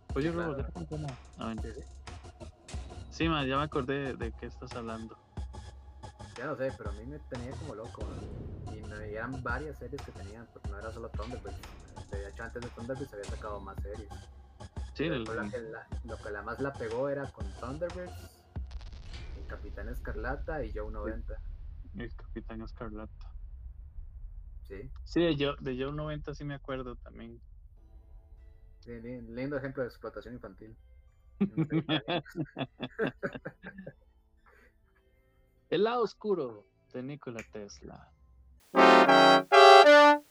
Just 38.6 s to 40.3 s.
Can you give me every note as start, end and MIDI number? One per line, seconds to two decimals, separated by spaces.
38.76 39.03 54
38.76 39.03 57
38.76 39.03 60
38.76 39.03 63
38.76 39.03 65
38.76 39.03 67
39.06 39.37 51
39.06 39.37 54
39.06 39.37 61
39.06 39.37 68
39.06 39.37 76
39.06 39.37 79
39.53 39.83 67
39.53 39.83 68
39.53 39.83 73
39.53 39.83 76
39.53 39.83 77
39.53 39.83 79
39.84 40.11 62